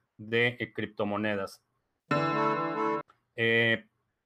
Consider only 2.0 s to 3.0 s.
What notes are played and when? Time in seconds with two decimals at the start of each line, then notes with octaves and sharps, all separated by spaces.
2.11 D3 E3
2.32 A3 E4 A4
2.53 E3
2.74 A3 E4 A4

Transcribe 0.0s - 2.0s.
de eh, criptomonedas.